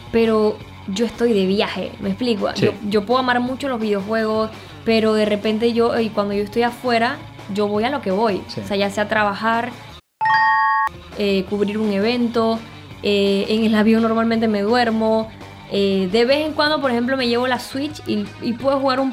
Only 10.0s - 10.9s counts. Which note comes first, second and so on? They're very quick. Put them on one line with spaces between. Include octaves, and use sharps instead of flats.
A5 A#6 C#6 G#6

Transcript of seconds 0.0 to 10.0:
pero yo estoy de viaje, me explico. Yo, puedo amar mucho los videojuegos, pero de repente yo, y cuando yo estoy afuera, yo voy a lo que voy. O sea, ya sea trabajar,